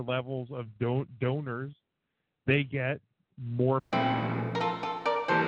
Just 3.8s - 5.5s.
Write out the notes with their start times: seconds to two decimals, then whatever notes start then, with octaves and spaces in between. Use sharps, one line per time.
3.93 A#2 F3 A3 C4 E4
4.55 A#4
4.61 F4 A4
4.83 F4 A4
5.06 A#4 D5
5.28 E3 G3 A#3 A4 C5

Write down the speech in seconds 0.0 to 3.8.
levels of don- donors, they get more